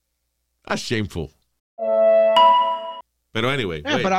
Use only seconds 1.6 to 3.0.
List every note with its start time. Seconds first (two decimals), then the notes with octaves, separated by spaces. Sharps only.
1.80 A3 C#5 E5
2.36 B5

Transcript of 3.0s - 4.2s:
Pero anyway, Eh, wait, pero